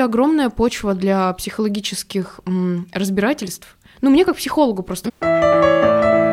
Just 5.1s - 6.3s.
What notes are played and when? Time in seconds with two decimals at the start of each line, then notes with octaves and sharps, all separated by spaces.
5.22 E3 E5
5.42 D5
5.52 E3
5.62 C#5
5.82 A2 D5
6.02 E5
6.12 E3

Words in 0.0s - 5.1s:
огромная почва для психологических м, разбирательств, ну, мне как психологу просто,